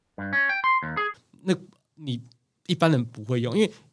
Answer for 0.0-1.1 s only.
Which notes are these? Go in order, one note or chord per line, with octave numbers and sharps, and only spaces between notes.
G2
C#4
G5
C6
D#2
G#4